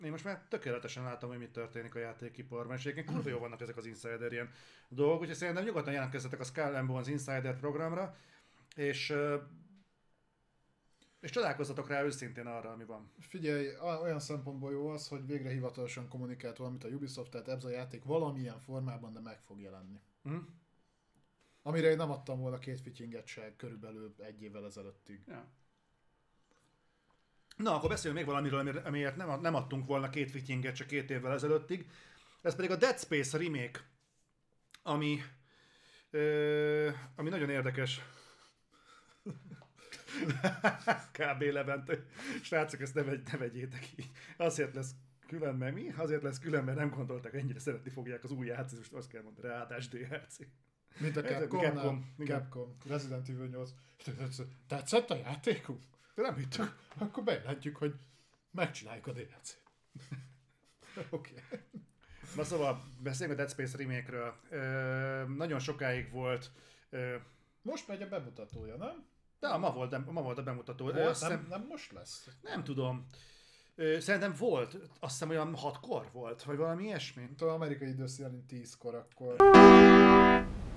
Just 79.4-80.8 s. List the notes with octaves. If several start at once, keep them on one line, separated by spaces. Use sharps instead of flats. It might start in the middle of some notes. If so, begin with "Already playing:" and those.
Already playing: G4
G3 B3 E4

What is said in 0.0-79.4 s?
Én most már tökéletesen látom, hogy mi történik a játékiparban, és egyébként kurva jó vannak ezek az insider ilyen dolgok, úgyhogy szerintem nyugodtan jelentkezzetek a Skull az Insider programra, és és csodálkozzatok rá őszintén arra, ami van. Figyelj, olyan szempontból jó az, hogy végre hivatalosan kommunikált valamit a Ubisoft, tehát ez a játék valamilyen formában, de meg fog jelenni. Hm? Amire én nem adtam volna két fityinget se körülbelül egy évvel ezelőttig. Ja. Na, akkor beszéljünk még valamiről, amiért nem, nem adtunk volna két fityinget csak két évvel ezelőttig. Ez pedig a Dead Space remake, ami, ö, ami nagyon érdekes. Kb. Levent. Srácok, ezt ne, vegy, ne vegyétek így. Azért lesz külön, mert mi? Azért lesz külön, mert nem gondoltak, ennyire szeretni fogják az új játszót, most azt kell mondani, ráadás DLC. Mint a Capcom, Capcom, Capcom, Resident Evil 8. Tetszett a játékunk? Nem hittük. Akkor bejelentjük, hogy megcsináljuk a DLC. Oké. okay. Na szóval, beszéljünk a Dead Space remake-ről. Ö, nagyon sokáig volt... Ö, most megy a bemutatója, nem? De ma volt, ma volt a bemutató. Volt, nem, nem most lesz? Nem tudom. Szerintem volt, azt hiszem olyan hatkor volt, vagy valami ilyesmi. Talán amerikai idő szerint tízkor akkor.